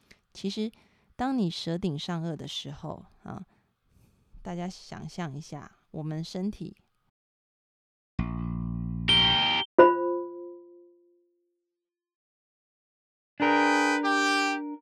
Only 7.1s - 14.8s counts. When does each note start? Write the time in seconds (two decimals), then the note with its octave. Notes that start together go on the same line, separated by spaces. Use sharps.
8.19 A#1
9.09 G4 A#4 G7
9.79 F4 C5 B5
13.40 D4 G#4 A#4 B4 G5
14.03 G4